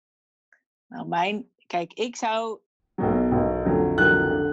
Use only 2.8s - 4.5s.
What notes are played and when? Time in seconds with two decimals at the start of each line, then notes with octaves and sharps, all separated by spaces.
2.98 B1 B2 F#3
3.32 B1 B2 F#3
3.65 F2 D3 F#3
3.97 F2 D3 F#3 F#6
4.31 D3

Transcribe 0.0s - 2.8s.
Nou, mijn, kijk, ik zou